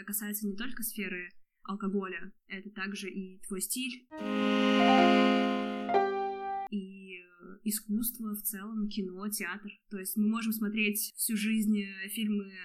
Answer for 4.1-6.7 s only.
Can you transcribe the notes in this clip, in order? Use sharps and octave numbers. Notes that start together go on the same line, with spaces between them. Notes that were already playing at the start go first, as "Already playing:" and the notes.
Already playing: D#4 D#5
G#3 C4
F5
G5
F4 F5
F5
G4 G5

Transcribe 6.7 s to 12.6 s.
и э, искусство в целом, кино, театр. То есть мы можем смотреть всю жизнь э, фильмы